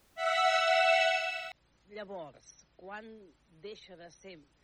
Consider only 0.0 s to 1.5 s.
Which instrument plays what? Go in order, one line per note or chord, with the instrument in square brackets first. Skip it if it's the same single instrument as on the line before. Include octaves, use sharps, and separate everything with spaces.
[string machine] E5 F#5 E6